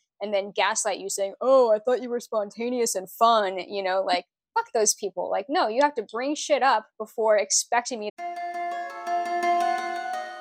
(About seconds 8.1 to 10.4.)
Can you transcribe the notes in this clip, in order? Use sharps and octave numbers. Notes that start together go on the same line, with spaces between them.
F4
F4
F4
C#5
A4
F4
F4
F4
F#5
F#5
F#5
D#5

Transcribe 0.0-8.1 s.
and then gaslight you saying oh i thought you were spontaneous and fun you know like fuck those people like no you have to bring shit up before expecting me